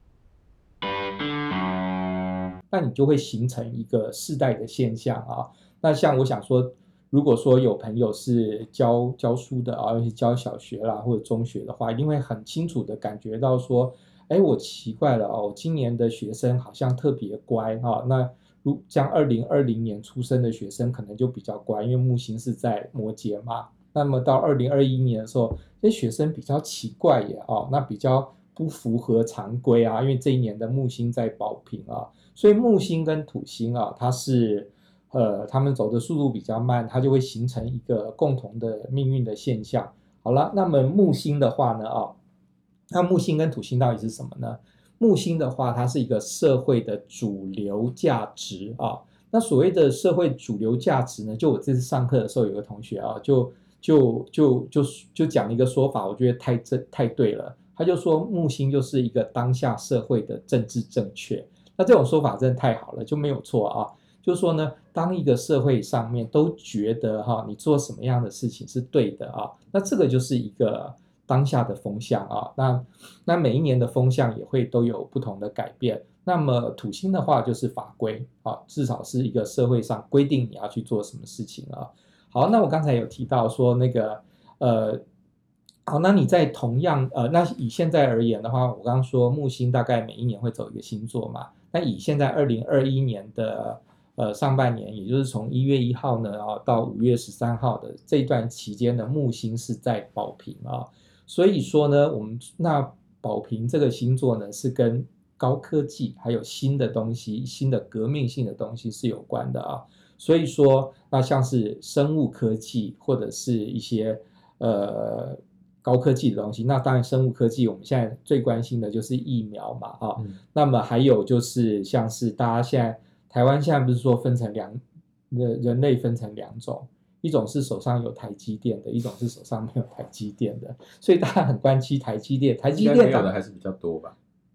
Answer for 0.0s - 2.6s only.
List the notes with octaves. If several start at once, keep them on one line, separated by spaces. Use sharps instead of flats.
G3 B4
D3
F#2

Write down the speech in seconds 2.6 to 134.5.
那你就会形成一个世代的现象啊。那像我想说，如果说有朋友是教教书的啊，尤其教小学啦或者中学的话，一定会很清楚的感觉到说，哎，我奇怪了哦，今年的学生好像特别乖啊。那如像二零二零年出生的学生可能就比较乖，因为木星是在摩羯嘛。那么到二零二一年的时候，这学生比较奇怪耶哦，那比较不符合常规啊，因为这一年的木星在保平啊。所以木星跟土星啊，它是，呃，他们走的速度比较慢，它就会形成一个共同的命运的现象。好了，那么木星的话呢，啊，那木星跟土星到底是什么呢？木星的话，它是一个社会的主流价值啊。那所谓的社会主流价值呢，就我这次上课的时候，有个同学啊，就就就就就讲了一个说法，我觉得太正太对了。他就说木星就是一个当下社会的政治正确。那这种说法真的太好了，就没有错啊。就是说呢，当一个社会上面都觉得哈，你做什么样的事情是对的啊，那这个就是一个当下的风向啊。那那每一年的风向也会都有不同的改变。那么土星的话就是法规啊，至少是一个社会上规定你要去做什么事情啊。好，那我刚才有提到说那个呃。好，那你在同样呃，那以现在而言的话，我刚刚说木星大概每一年会走一个星座嘛。那以现在二零二一年的呃上半年，也就是从一月一号呢啊到五月十三号的这段期间的木星是在宝瓶啊，所以说呢，我们那宝瓶这个星座呢是跟高科技还有新的东西、新的革命性的东西是有关的啊。所以说，那像是生物科技或者是一些呃。高科技的东西，那当然生物科技，我们现在最关心的就是疫苗嘛，啊、嗯，那么还有就是像是大家现在台湾现在不是说分成两，人人类分成两种，一种是手上有台积电的，一种是手上没有台积电的，所以大家很关心台积电，台积电没有的还是比较多吧？